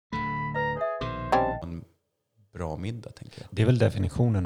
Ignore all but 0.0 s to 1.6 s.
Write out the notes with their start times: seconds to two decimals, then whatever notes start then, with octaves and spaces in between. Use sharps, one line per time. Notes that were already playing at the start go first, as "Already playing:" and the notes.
0.13 D1 D3 A3 B5
0.55 B4 D5 A#5
0.77 G#4 C#5 E5
1.01 A#1 B2 D#3 G#4 C5
1.32 G3 C4 C#4 D#5 G5 A5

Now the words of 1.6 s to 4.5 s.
en bra middag, tänker jag. det är väl definitionen